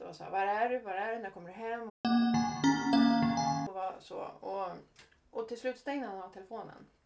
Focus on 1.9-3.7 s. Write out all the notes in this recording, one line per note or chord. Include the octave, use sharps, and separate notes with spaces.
A#3 F#5
D#3 G#5
C#4 A#5
A#3 F5
D#3
G#5